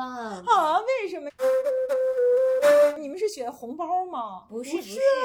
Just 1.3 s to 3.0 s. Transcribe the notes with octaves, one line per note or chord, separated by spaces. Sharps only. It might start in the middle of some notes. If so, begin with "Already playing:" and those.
C5
D5
C5
D5
C5
C5
B4
C5
D5